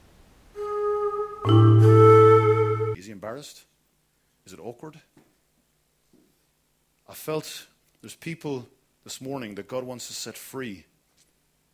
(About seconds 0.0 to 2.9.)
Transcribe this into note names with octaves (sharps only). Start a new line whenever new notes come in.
G#4
A2 D4 E4 G4
A4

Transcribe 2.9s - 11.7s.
Is he embarrassed? Is it awkward? I felt there's people this morning that God wants to set free